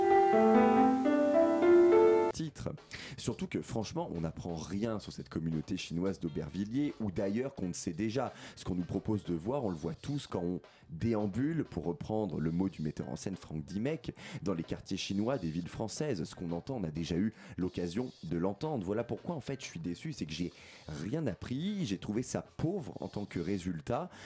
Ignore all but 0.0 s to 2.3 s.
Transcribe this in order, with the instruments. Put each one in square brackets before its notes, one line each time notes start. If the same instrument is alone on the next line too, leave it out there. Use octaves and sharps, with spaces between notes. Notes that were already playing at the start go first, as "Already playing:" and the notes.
Already playing: [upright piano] F4 G4
G4
A3
B3
C4
D4
E4
F4
A4